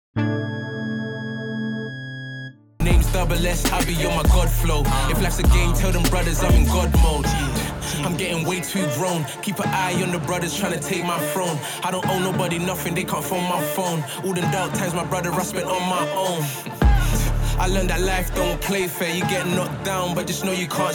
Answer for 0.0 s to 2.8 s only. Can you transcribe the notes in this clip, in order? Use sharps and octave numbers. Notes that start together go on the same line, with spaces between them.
A2 C3 A3 D4 G#6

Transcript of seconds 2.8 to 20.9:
name's double S. I be on my God flow. If life's a game, tell them brothers I'm in God mode. I'm getting way too grown. Keep an eye on the brothers trying to take my throne. I don't owe nobody nothing, they can't phone my phone. All the dark times my brother I spent on my own. I learned that life don't play fair. You get knocked down, but just know you can't